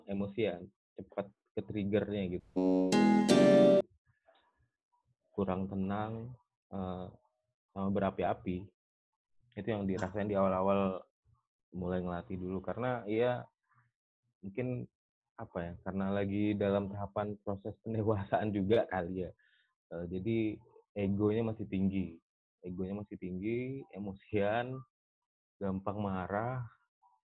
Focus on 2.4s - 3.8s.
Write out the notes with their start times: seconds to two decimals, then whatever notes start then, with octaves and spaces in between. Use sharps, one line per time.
2.56 F#2
2.92 E2 G#3
3.29 F#1 E2 G3 D5